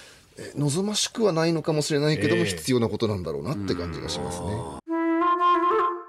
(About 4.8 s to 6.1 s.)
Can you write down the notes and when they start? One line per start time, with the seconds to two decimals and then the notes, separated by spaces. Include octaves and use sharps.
4.88 E4
5.21 F4
5.38 F4
5.55 E4
5.63 F4
5.71 A4
5.79 F4